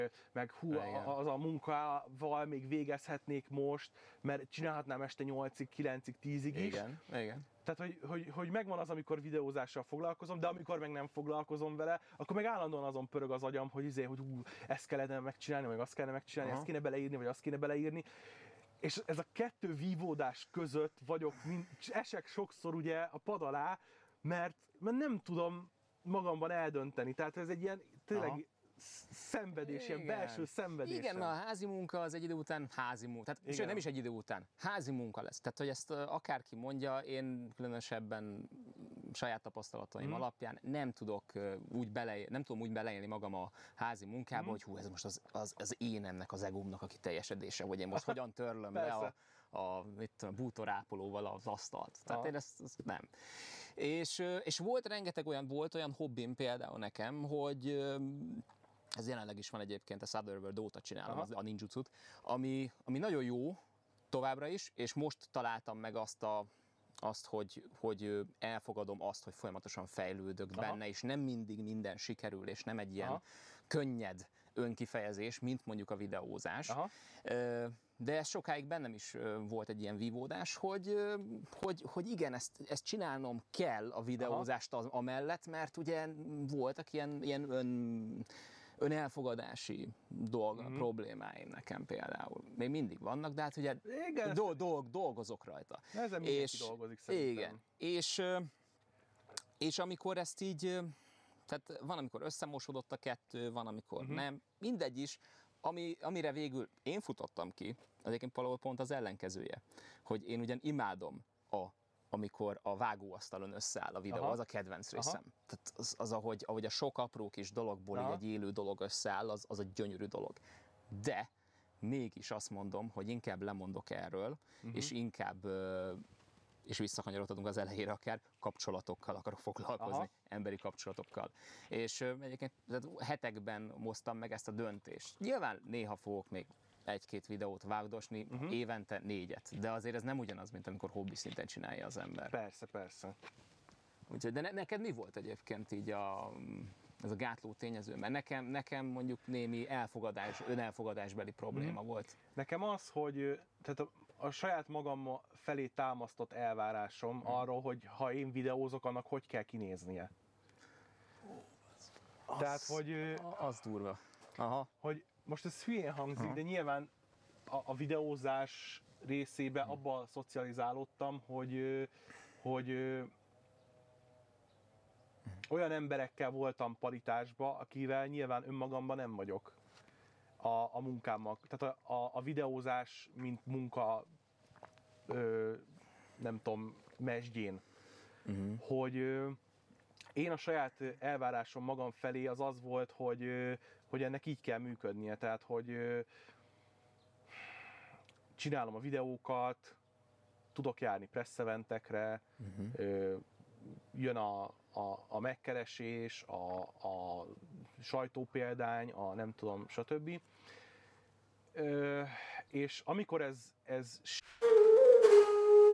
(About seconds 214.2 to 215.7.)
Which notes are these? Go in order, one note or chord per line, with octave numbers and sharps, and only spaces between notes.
A#4
A4
G#4
A4
C5
B4
A#4
A4
G#4